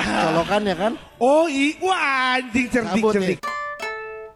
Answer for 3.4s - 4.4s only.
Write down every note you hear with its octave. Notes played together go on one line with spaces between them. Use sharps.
D5 C6
A4 E5